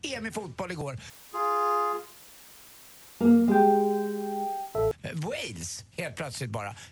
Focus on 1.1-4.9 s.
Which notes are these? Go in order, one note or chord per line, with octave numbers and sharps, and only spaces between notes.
F4 G#4
F#2 A#3
G#3 G4 G5
A1 A4 E5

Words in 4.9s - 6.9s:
Eh, Wales, helt plötsligt bara.